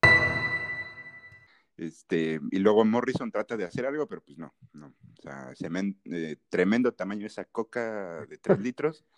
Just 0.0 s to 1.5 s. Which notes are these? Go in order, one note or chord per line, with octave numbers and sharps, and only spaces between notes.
B6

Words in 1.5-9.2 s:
Este, y luego Morrison trata de hacer algo, pero pues no, no. O sea, semen- eh, tremendo tamaño esa coca de 3 litros.